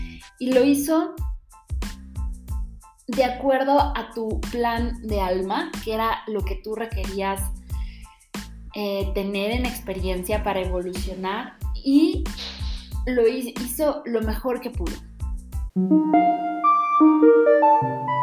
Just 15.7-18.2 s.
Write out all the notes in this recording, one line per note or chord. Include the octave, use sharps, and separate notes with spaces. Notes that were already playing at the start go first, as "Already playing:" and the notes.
F#3
D#4
F5
D6
D6
D#4
A#4
D5
A5
C3
B5